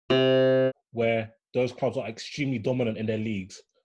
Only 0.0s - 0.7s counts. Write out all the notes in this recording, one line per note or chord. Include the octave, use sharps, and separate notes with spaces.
C3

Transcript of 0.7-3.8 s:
where those clubs are extremely dominant in their leagues